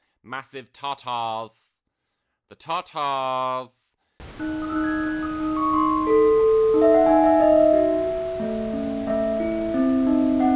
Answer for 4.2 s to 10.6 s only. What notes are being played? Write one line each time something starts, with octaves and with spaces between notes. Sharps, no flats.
D#4 F#6
D#6
E6
D#4 F#6
G#6
D#4 F#6
D#6
D#4 D#6
C#6
D#4 C6
A4
A4
D#4
E5
F#5
D#4 G#5
E5
D#4 D#5
E5
F#4 E5
F#4
A3
C#4
A3 E5
E4
C4
D#4
C4 F#5